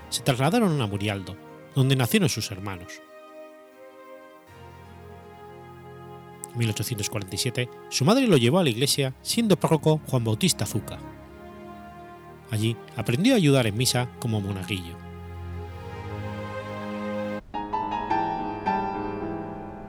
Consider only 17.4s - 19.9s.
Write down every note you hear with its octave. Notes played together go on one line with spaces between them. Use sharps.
G#2 G#5 A#5
A5 B5
G#2
G#5 A#5
E3 G5 A5
G#2
G3 G5 A5
G#2
E3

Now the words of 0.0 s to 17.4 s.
se trasladaron a Murialdo, donde nacieron sus hermanos. 1847, su madre lo llevó a la iglesia siendo párroco Juan Bautista Zuca. Allí aprendió a ayudar en misa como monaguillo.